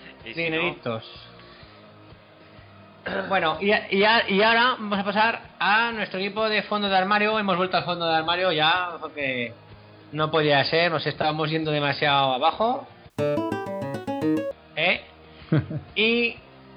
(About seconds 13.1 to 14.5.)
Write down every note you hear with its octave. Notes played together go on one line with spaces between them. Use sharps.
D3
E4
G4
G3
C#3
F#4
C#4
D#3
C#5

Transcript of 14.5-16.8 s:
¿eh? y